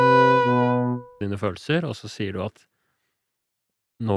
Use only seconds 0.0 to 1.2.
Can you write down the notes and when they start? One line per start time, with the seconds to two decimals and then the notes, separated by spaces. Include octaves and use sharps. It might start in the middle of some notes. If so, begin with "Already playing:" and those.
Already playing: C3 B4
0.43 B2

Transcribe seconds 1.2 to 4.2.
dine følelser, og så sier du at nå